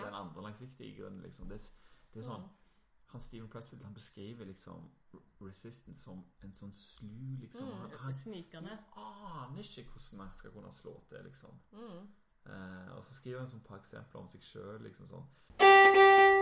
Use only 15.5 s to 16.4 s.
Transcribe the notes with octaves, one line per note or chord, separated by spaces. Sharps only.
G4
G4